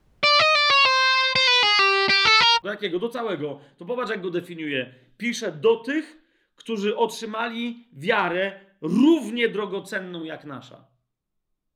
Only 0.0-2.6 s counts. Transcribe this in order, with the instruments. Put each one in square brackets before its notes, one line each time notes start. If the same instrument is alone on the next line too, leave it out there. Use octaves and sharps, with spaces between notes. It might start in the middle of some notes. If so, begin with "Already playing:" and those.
[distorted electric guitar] D5
D#5
D5
C#5
C5
C5
B4
G#4
G4
G4
A4
A#4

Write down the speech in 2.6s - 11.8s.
Do jakiego? Do całego. To popatrz, jak go definiuje. Pisze do tych, którzy otrzymali wiarę równie drogocenną jak nasza.